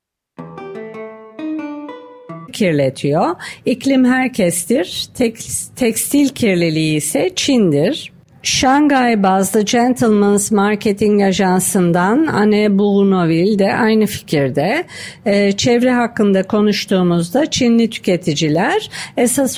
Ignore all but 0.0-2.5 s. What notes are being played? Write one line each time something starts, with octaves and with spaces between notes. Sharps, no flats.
E2
G4
A3
A3
D#4
D4
B4
E3